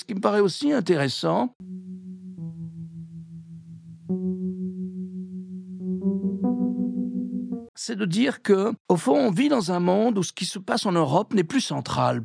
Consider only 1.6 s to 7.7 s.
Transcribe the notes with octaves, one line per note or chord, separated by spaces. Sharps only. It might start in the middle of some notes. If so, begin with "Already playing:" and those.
Already playing: F#3
E3
F#3
F#3
G3
A#3
B3
A#3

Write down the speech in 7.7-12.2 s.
c'est de dire que, au fond, on vit dans un monde où ce qui se passe en Europe n'est plus central